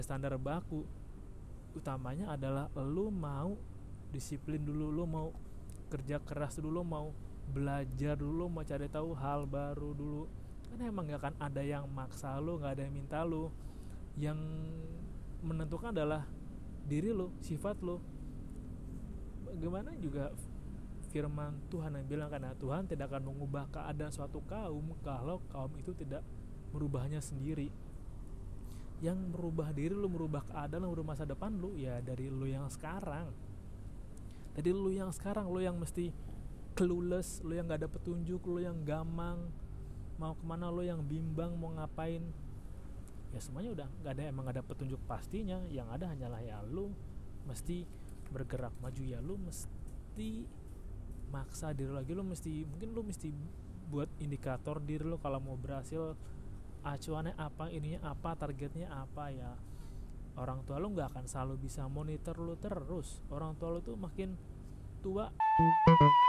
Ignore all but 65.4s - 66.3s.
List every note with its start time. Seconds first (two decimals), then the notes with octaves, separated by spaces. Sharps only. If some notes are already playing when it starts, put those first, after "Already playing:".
Already playing: A5
65.59 E3
65.86 E3 B5
66.01 D3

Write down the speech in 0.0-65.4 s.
ada standar baku utamanya adalah lu mau disiplin dulu lu mau kerja keras dulu mau belajar dulu mau cari tahu hal baru dulu karena emang gak akan ada yang maksa lu nggak ada yang minta lu yang menentukan adalah diri lo, sifat lo. Bagaimana juga firman Tuhan yang bilang karena Tuhan tidak akan mengubah keadaan suatu kaum kalau kaum itu tidak merubahnya sendiri. Yang merubah diri lo, merubah keadaan lo, merubah masa depan lo ya dari lo yang sekarang. Dari lo yang sekarang, lo yang mesti clueless, lo yang gak ada petunjuk, lo yang gamang, mau ke mana lo yang bimbang, mau ngapain, ya semuanya udah nggak ada emang gak ada petunjuk pastinya. Yang ada hanyalah ya lu. Mesti bergerak maju ya lu mesti maksa diri lagi lu mesti mungkin lu mesti buat indikator diri lu kalau mau berhasil acuannya apa ininya apa targetnya apa ya. Orang tua lu nggak akan selalu bisa monitor lu terus. Orang tua lu tuh makin tua